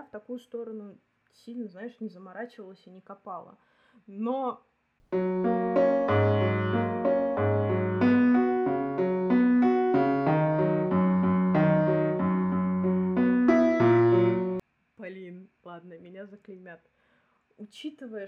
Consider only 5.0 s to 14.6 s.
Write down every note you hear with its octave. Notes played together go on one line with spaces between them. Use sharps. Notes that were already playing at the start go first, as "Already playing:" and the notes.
F#3
A#3
C#4
G#2
F#3
A#3
C#4
G#2
F#3
B3
F#4
C#3
F#3
B3
F#4
C#3
D#3
F#3
F#2
F#2
D#3
F#3
F#2
F#2
F#3
B3
E4
A#2
F#3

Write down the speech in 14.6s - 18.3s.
Полин, ладно, меня заклеймят. Учитывая,